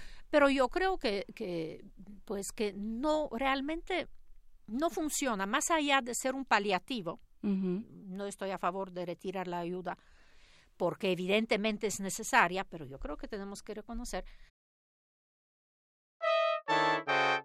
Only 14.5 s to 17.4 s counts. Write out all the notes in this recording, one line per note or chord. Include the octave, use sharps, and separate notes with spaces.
D#5 E5
D#3 D4 E4 A4 C#5 A5
C#3 F#4 A4 C5 D#5 G5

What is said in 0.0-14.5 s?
Pero yo creo que, que, pues que no realmente no funciona, más allá de ser un paliativo. No estoy a favor de retirar la ayuda porque evidentemente es necesaria, pero yo creo que tenemos que reconocer